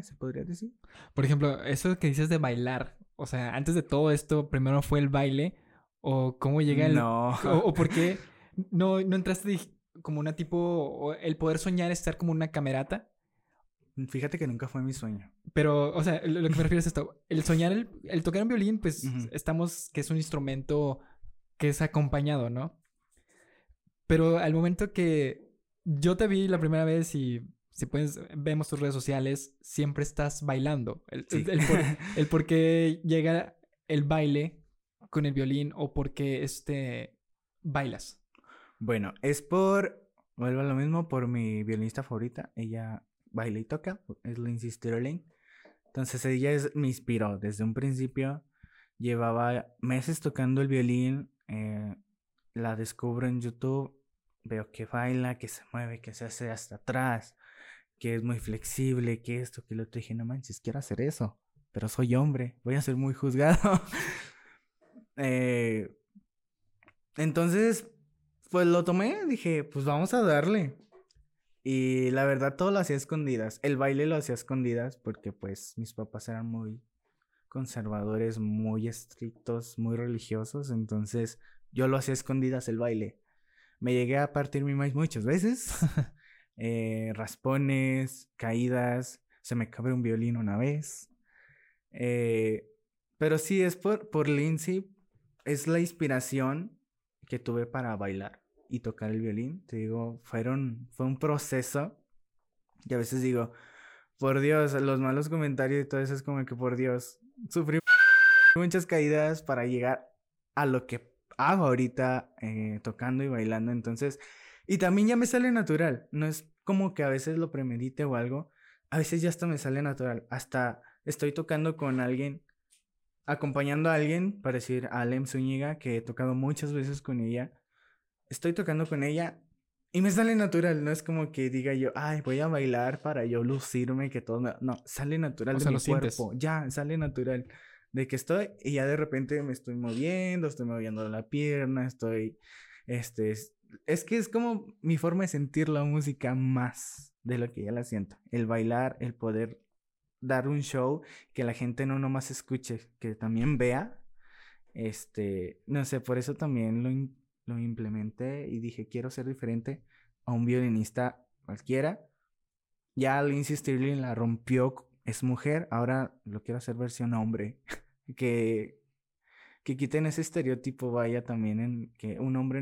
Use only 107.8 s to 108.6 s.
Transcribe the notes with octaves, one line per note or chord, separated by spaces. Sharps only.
F#6
G6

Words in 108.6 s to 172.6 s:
muchas caídas para llegar a lo que hago ahorita eh, tocando y bailando. Entonces, y también ya me sale natural. No es como que a veces lo premedite o algo. A veces ya hasta me sale natural. Hasta estoy tocando con alguien, acompañando a alguien, para decir a Alem Zúñiga, que he tocado muchas veces con ella. Estoy tocando con ella y me sale natural. No es como que diga yo, ay, voy a bailar para yo lucirme, que todo. No, sale natural de mi cuerpo. Ya, sale natural de que estoy y ya de repente me estoy moviendo, estoy moviendo la pierna, estoy, este, es que es como mi forma de sentir la música más de lo que ya la siento. El bailar, el poder dar un show que la gente no nomás escuche, que también vea. Este, no sé, por eso también lo, lo implementé y dije, quiero ser diferente a un violinista cualquiera. Ya Lindsay Stirling la rompió, es mujer, ahora lo quiero hacer versión hombre. que, que quiten ese estereotipo, vaya también en que un hombre